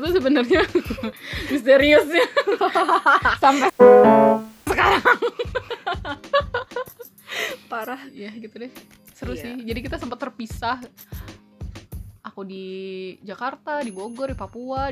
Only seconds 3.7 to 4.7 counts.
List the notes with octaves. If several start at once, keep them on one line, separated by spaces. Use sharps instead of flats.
G#3 B3
C#3 A3